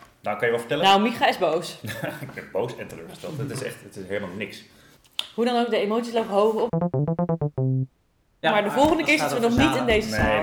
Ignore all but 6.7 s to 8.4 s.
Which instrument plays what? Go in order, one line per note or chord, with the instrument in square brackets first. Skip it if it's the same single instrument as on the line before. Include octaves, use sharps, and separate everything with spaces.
[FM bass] E3
F3
C3
D3
E3
F3
E3
D3
C3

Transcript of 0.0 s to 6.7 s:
Nou, kan je wel vertellen? Nou, Micha is boos. ik ben boos en teleurgesteld. Het is echt het is helemaal niks. Hoe dan ook, de emoties lopen hoog op.